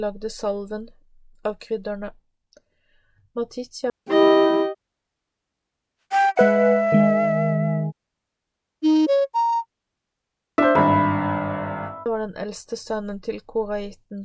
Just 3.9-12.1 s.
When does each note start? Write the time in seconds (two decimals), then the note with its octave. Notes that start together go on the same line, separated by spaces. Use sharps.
4.10 E4 G4 D#5
6.12 G5
6.37 G#3 B4 E5 F#5
6.92 D#3 G#3
8.83 D#4
9.08 C#5
9.34 A#5
10.58 D4 C5 E5
10.75 G#1 G2 B5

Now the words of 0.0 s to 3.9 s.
lagde salven av krydderne, Matitja